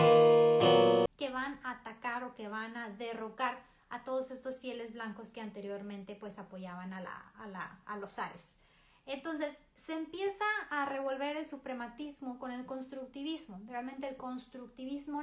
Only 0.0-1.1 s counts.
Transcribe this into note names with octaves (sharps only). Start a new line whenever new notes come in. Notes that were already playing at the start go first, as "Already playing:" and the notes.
Already playing: D#3 A#3 F4 B4
A#2 F#3 B3